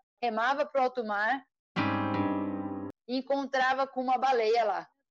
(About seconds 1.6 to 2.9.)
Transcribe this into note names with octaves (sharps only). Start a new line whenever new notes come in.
G#2 G3 C4 C#4
G2